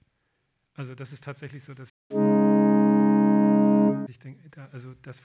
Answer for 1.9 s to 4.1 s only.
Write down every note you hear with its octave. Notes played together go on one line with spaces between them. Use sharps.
C#3 G#3 D#4